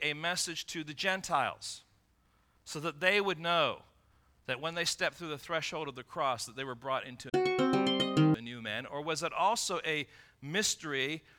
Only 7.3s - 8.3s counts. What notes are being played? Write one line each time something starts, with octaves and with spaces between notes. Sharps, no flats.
F#4
C#6
C4
G3
C6
D#5
D#3